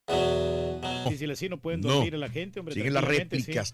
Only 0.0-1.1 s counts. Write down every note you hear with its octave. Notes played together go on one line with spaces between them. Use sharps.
E2 B2 F#3 B3
B2 F#3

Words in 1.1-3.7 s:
difícil así, no pueden No. dormir a la gente, hombre. Siguen las sí, réplicas sí.